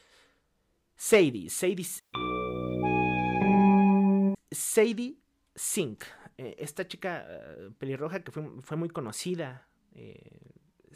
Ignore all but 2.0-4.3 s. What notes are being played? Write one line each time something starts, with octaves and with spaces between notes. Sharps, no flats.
B1 D6
G#5
G3